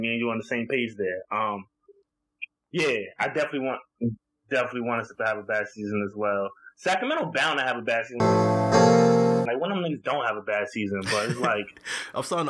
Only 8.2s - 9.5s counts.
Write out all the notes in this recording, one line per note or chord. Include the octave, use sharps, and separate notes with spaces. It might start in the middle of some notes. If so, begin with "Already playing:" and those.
Already playing: A1 A2 F3 A3
C3 F3 A#3 C#4 A4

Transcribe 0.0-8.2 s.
Me and you on the same page there. Um, yeah, I definitely want, definitely want us to have a bad season as well. Sacramento bound to have a bad season.